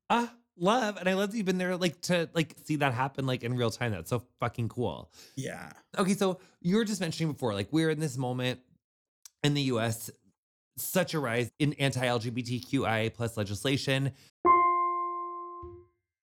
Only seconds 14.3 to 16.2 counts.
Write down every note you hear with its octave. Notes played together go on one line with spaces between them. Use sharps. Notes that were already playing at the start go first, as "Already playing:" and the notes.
F4 C6